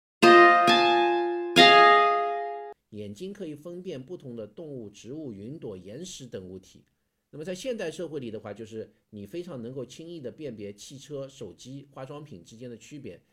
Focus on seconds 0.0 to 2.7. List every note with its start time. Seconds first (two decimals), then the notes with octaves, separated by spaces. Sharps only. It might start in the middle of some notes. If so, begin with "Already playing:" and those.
0.22 F4 C5 D#5
0.67 G#5 A5
1.56 G#4 D#5 F5 G#5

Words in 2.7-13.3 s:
眼睛可以分辨不同的动物、植物、云朵、岩石等物体。那么在现代社会里的话，就是你非常能够轻易的辨别汽车、手机、化妆品之间的区别。